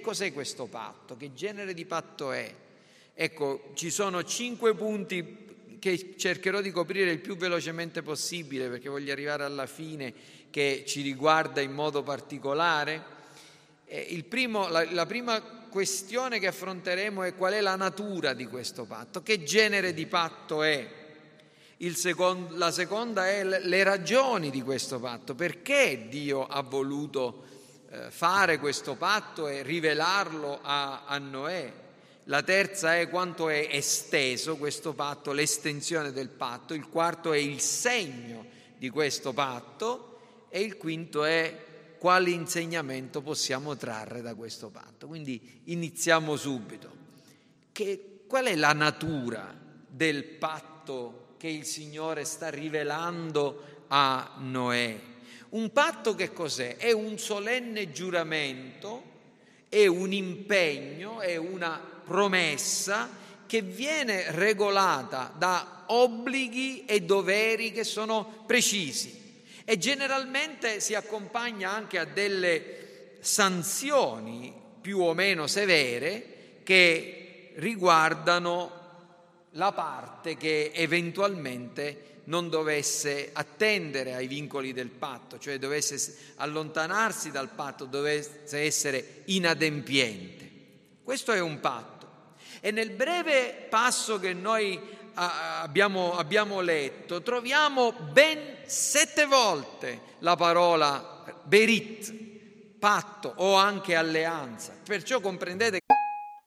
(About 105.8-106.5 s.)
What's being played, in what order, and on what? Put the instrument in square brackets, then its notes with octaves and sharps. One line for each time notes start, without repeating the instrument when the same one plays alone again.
[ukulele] G#5